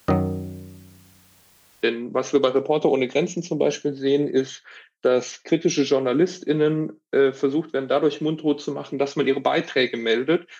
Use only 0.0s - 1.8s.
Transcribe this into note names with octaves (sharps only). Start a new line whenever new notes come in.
F#2 D#3 F#3 D#5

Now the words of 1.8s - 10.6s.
Denn was wir bei Reporter ohne Grenzen zum Beispiel sehen, ist, dass kritische JournalistInnen äh, versucht werden, dadurch mundtot zu machen, dass man ihre Beiträge meldet